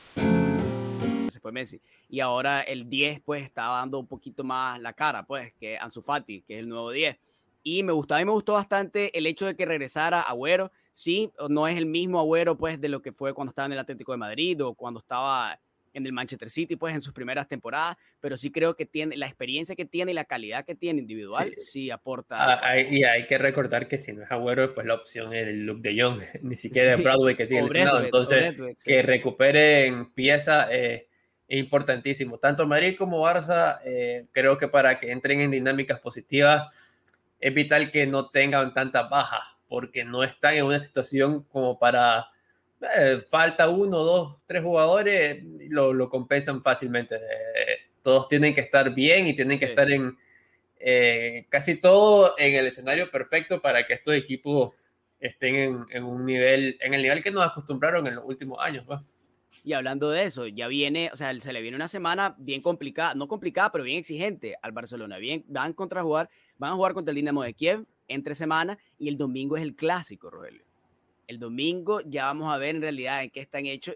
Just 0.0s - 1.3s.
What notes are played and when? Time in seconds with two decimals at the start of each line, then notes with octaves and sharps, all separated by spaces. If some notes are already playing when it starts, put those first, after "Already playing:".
0.16 F2 C#3 F#3 A3 D4
0.58 A#2 G3 C4
1.00 G3 A#3 C#4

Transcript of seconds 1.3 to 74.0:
se fue Messi. Y ahora el 10, pues, estaba dando un poquito más la cara, pues, que Ansu Fati, que es el nuevo 10. Y me gustó, a mí me gustó bastante el hecho de que regresara Agüero. Sí, no es el mismo Agüero, pues, de lo que fue cuando estaba en el Atlético de Madrid o cuando estaba en el Manchester City, pues en sus primeras temporadas, pero sí creo que tiene la experiencia que tiene y la calidad que tiene individual, sí, aporta. Ah, y hay que recordar que si no es Agüero, pues la opción es el look de Young, ni siquiera de Broadway que sigue lesionado. Entonces, que recuperen pieza eh, es importantísimo. Tanto Madrid como Barça, eh, creo que para que entren en dinámicas positivas, es vital que no tengan tantas bajas, porque no están en una situación como para eh, falta uno, dos, tres jugadores, lo, lo compensan fácilmente. Eh, todos tienen que estar bien y tienen que estar en eh, casi todo en el escenario perfecto para que estos equipos estén en, en, un nivel, en el nivel que nos acostumbraron en los últimos años. ¿no? Y hablando de eso, ya viene, o sea, se le viene una semana bien complicada, no complicada, pero bien exigente al Barcelona. Bien, van contra jugar, van a jugar contra el Dinamo de Kiev entre semana y el domingo es el clásico, Rogelio. El domingo ya vamos a ver en realidad en qué están hechos.